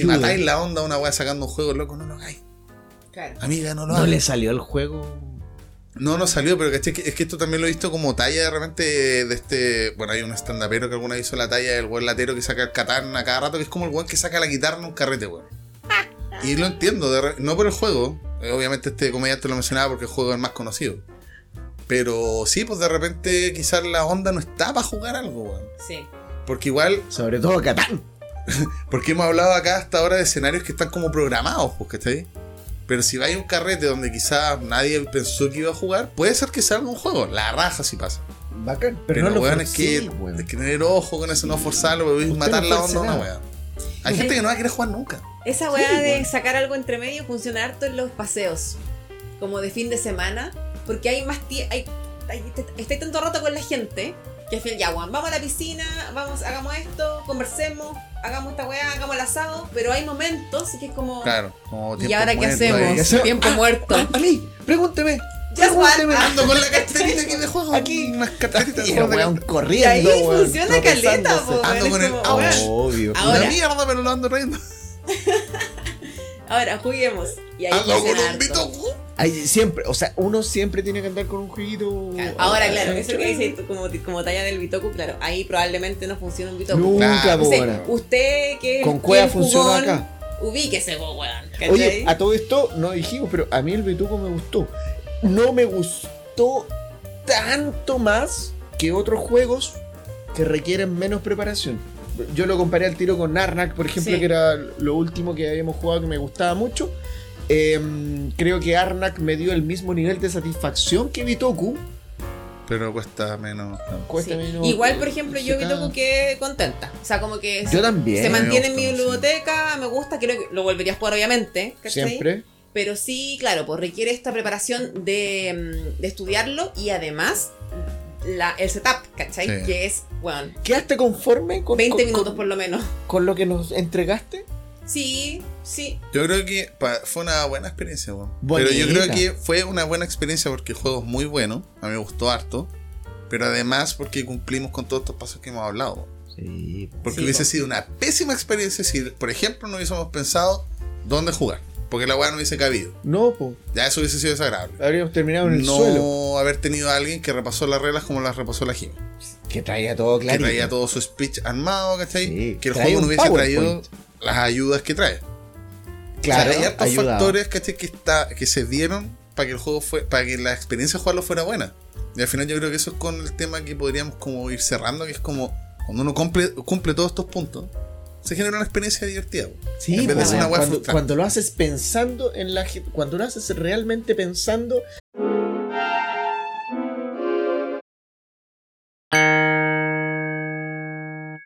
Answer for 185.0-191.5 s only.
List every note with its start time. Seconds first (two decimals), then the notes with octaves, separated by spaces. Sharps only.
185.18 G#3 B3 C#4 F4 A4
185.72 G#4 F5 G5 A5 A#5
186.21 A5
186.69 B3 C4 E4
187.15 C#4 F4 G#4 C5 D5
189.13 D#3 G#6 C#7